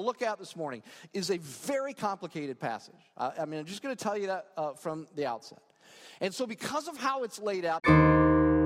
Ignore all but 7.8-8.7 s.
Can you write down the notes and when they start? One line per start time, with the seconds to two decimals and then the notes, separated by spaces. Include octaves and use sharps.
7.84 D#2 D#4 C5 D6 A6 C#7